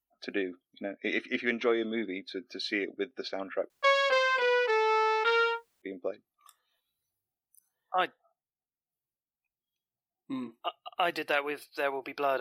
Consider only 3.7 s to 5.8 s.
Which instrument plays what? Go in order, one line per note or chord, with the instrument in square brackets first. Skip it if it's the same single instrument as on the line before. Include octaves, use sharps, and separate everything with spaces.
[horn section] C#5
C5
B4
A4
A#4